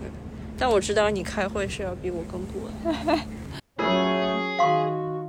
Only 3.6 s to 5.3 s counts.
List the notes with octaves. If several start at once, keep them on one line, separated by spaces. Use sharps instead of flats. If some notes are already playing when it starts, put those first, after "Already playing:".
F#3 A3 C#4 F4 G#4 A#4 D5
D#3 F#4 F5 C6